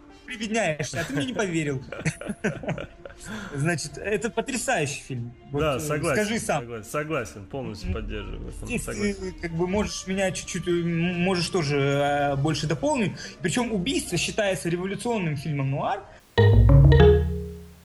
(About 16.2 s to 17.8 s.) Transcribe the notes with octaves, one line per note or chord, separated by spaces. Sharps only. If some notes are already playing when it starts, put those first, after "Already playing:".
G#2 A#4
A#1
C#3
D#2
A#4
F3 G#4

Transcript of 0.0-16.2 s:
прибедняешься, а ты мне не поверил. Значит, это потрясающий фильм. Вот, да, согласен. Скажи сам. Согласен, согласен полностью поддерживаю. Здесь согласен. ты как бы можешь меня чуть-чуть, можешь тоже э, больше дополнить. Причем «Убийство» считается революционным фильмом нуар, э,